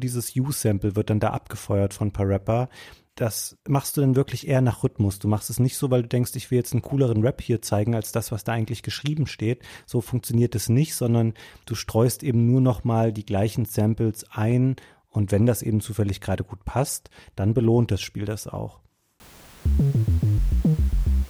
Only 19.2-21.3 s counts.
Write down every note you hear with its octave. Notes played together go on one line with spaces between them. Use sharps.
C#2
C#3
A2
E2
G#2
F1
A#1
D#3
C2
F1
C2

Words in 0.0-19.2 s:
dieses You-Sample, wird dann da abgefeuert von Parappa das machst du dann wirklich eher nach Rhythmus. Du machst es nicht so, weil du denkst, ich will jetzt einen cooleren Rap hier zeigen, als das, was da eigentlich geschrieben steht. So funktioniert es nicht, sondern du streust eben nur nochmal die gleichen Samples ein und wenn das eben zufällig gerade gut passt, dann belohnt das Spiel das auch.